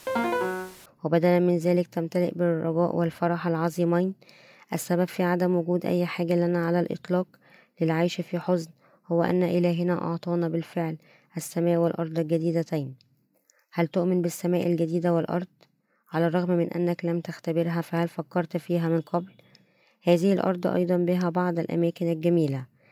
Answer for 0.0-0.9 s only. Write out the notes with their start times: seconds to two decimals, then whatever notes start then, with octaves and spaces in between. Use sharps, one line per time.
0.07 C5
0.15 A#3
0.24 F4
0.32 B4
0.41 F#3